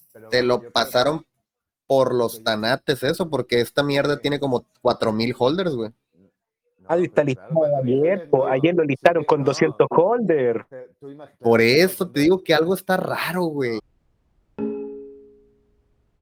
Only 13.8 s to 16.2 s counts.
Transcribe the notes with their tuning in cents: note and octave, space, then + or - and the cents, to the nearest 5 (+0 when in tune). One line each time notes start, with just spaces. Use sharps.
A3 +0 C#4 +0 G#4 +0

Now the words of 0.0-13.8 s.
pero Te lo que- pasaron por los tanates eso, porque esta mierda tiene como 4 mil holders, güey. No, Ah, está listado claro, ayer, no, ayer lo listaron con no. 200 holders. Por eso te digo que algo está raro, güey.